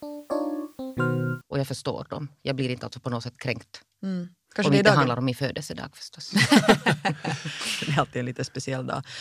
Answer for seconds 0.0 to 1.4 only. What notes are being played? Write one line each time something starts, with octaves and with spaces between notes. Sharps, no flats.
D4
D4 D#4 F4 C#5 D5
C4
B2 D#3 B3 F#4 C5 F6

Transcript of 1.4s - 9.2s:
Och jag förstår dem. Jag blir inte alltså på något sätt kränkt. mm, kanske Om det inte dagen, handlar om min födelsedag förstås. det är alltid en lite speciell dag.